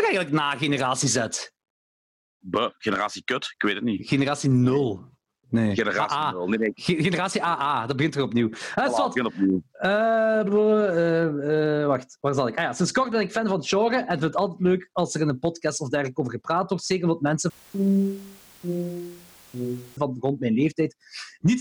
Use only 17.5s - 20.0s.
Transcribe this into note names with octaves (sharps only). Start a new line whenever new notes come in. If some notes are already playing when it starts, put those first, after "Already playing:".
G3
F3
B2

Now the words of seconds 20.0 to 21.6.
van rond mijn leeftijd niet